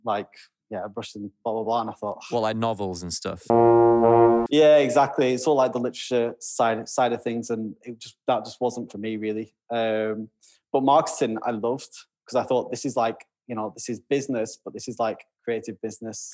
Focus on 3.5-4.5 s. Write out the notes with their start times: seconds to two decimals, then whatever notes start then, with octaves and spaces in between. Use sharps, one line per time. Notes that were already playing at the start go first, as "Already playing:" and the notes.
Already playing: A#2
4.01 A#2